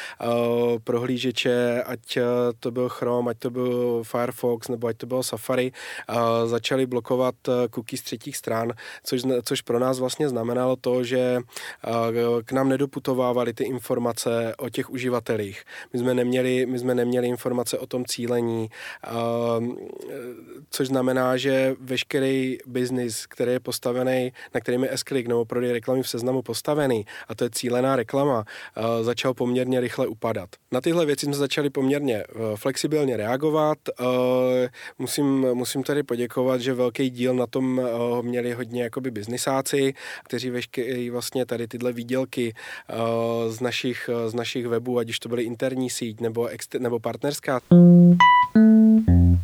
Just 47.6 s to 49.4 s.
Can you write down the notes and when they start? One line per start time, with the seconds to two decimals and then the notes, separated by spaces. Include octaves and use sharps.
47.72 F3
48.20 B5
48.56 A3
49.08 F2